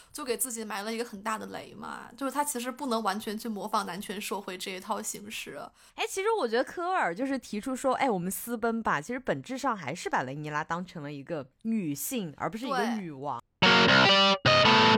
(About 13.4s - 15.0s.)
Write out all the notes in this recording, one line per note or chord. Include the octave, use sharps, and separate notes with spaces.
F#3 A#3
C2
G4 D5
C3 D#5
A3 B3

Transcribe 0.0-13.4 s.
就给自己埋了一个很大的雷嘛，就是他其实不能完全去模仿男权社会这一套形式。哎，其实我觉得科尔就是提出说，哎，我们私奔吧，其实本质上还是把雷尼拉当成了一个女性，而不是一个女王。